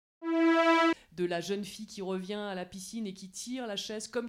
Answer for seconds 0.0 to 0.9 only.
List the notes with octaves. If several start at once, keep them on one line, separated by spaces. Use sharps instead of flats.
E4